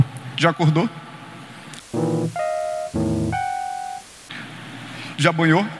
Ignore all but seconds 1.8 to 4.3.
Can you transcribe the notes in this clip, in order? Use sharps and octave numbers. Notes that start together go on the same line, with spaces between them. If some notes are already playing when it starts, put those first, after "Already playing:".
A#2 D#3 E3
D#5 F5
E2 A2 D#3
F#5 G5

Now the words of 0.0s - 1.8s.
Já acordou?